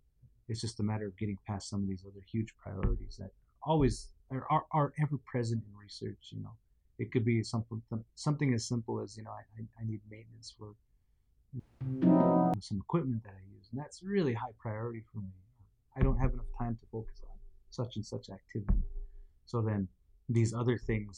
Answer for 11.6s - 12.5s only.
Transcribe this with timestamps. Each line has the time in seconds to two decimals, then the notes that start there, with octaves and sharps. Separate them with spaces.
11.81 C3
12.02 F3 F#3 C4 D#4 E4
12.20 B3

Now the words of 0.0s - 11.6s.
It's just a matter of getting past some of these other huge priorities that always are, are, are ever present in research. You know, it could be something something as simple as you know, I, I need maintenance for you